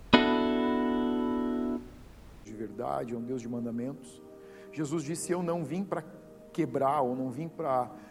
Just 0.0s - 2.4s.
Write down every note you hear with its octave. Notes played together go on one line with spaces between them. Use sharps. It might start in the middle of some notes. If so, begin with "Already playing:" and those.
B3 D4 E4 F#4 A4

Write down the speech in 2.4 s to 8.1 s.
de verdade, é um Deus de mandamentos. Jesus disse: Eu não vim para quebrar, ou não vim para